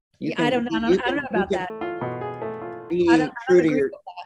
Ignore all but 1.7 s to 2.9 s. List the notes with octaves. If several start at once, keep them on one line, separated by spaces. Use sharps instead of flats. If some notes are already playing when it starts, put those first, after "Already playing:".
Already playing: A3
F4
B2
G#4
A3
F4